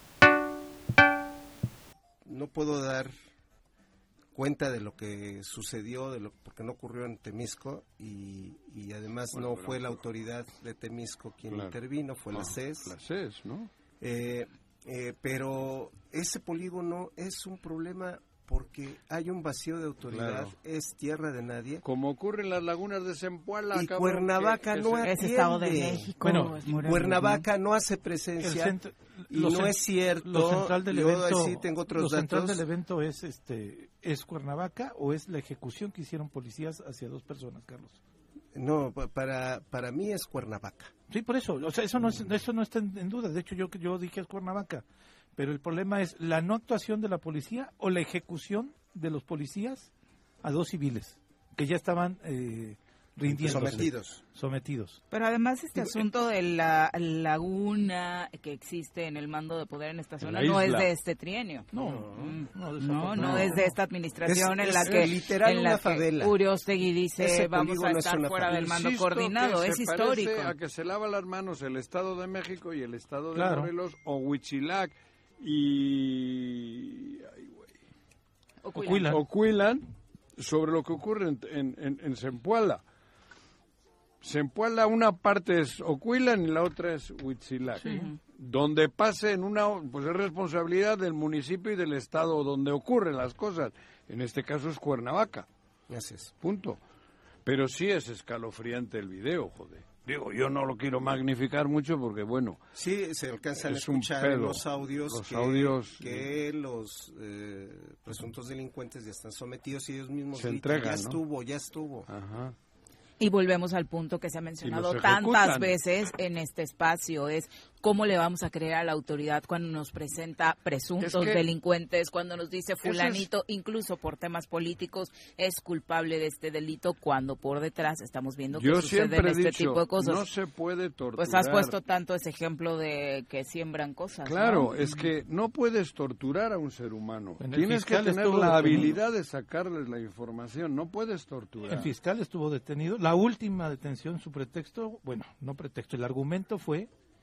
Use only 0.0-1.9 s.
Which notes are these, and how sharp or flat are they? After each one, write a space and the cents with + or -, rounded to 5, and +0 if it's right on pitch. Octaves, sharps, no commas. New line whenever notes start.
D4 +0 F#4 +0
D4 -35 G5 -20